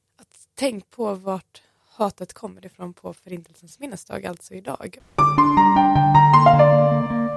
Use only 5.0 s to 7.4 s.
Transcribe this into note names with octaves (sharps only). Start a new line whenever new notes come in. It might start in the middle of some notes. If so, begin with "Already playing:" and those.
D3 D6
D4 C6
G3 A#5
D4 G5
D3 G5
D3 A#5
A#3 C6
F5
D3
D5
A#3
A#3
A#3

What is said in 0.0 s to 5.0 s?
att tänk på vart hatet kommer ifrån på Förintelsens minnesdag, alltså idag.